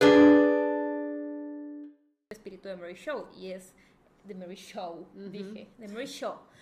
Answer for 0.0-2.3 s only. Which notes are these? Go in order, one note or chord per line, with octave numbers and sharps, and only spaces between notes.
D4 G#4 B4